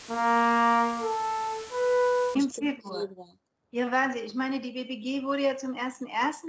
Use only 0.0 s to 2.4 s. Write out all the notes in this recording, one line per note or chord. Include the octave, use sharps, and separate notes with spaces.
A#3
A4
B4